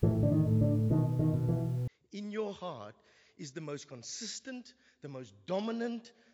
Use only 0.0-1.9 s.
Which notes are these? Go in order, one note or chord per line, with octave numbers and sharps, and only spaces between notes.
A2 E3
D3
D#3
A2
D3
B2 D#3
D#3
B2
E3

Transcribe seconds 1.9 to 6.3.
in your heart is the most consistent, the most dominant,